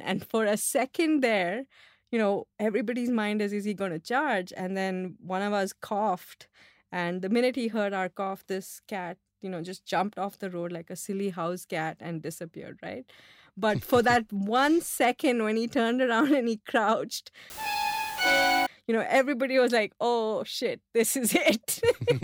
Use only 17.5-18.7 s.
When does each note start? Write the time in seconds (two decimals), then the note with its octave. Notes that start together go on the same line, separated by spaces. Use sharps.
17.61 G#5 A5
18.19 C#4 E4 F#5 G5 F#6 C#7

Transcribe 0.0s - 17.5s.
And for a second there, you know, everybody's mind is, is he going to charge? And then one of us coughed And the minute he heard our cough, this cat you know just jumped off the road like a silly house cat and disappeared right but for that one second when he turned around and he crouched